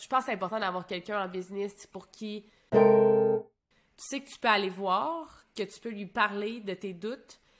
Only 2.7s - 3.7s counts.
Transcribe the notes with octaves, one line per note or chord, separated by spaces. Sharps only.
C3 G#3 A4 A#4 G5